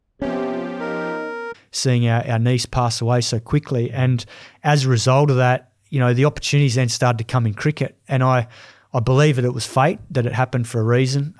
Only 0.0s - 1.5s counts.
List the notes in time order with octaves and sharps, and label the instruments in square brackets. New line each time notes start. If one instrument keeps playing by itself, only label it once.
[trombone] C3 [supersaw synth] F3 G4 [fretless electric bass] B3 C#4
[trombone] D#4 [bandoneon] A#4